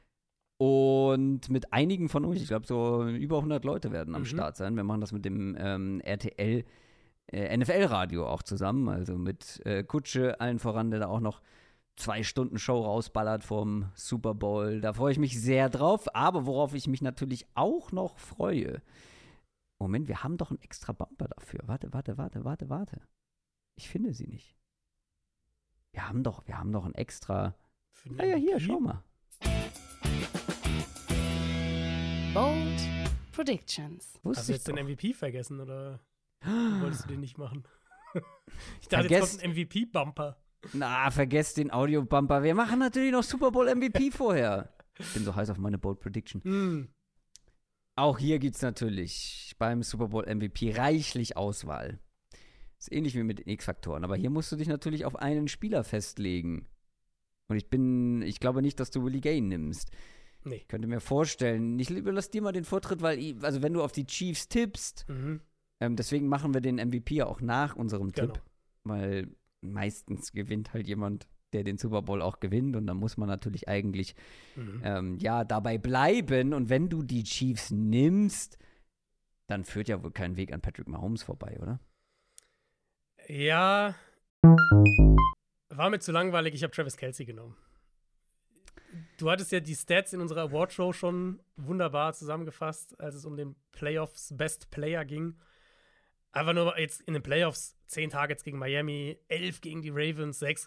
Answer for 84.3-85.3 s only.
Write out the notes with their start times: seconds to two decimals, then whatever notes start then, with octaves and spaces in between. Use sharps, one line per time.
84.44 E3
84.58 F6
84.71 G#2
84.86 D#7
84.99 G#1
85.18 C6